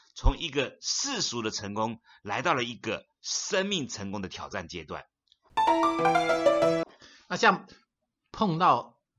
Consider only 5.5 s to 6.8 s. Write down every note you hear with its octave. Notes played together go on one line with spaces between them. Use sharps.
A5
E4 A#5
D6
E3
G5
F5
E4 E5
D5
E3 E5